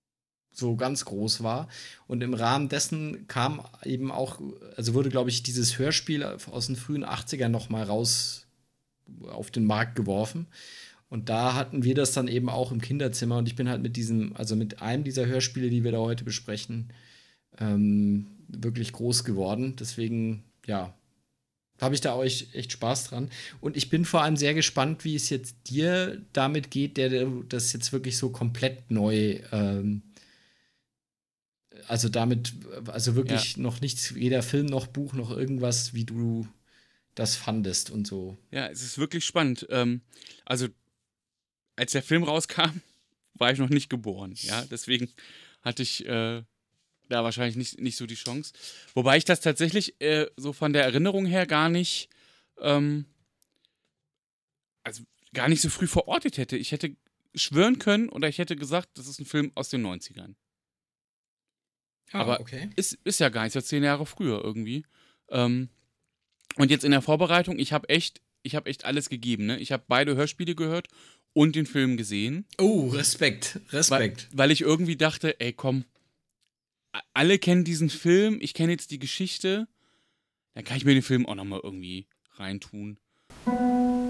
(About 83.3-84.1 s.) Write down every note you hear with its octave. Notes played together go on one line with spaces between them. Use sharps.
B3